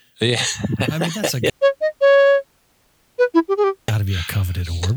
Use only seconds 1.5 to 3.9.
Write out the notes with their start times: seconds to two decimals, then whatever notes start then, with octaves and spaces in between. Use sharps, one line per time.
1.62 C#5
1.81 D#5
2.01 C#5
3.19 B4
3.34 E4
3.48 G4
3.57 G#4
3.64 G4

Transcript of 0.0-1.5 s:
Yeah, I mean that's yeah.